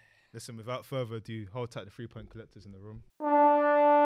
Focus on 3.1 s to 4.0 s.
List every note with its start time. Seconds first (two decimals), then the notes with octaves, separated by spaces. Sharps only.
3.22 D4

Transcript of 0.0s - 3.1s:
Listen, without further ado, hold tight the three point collectors in the room.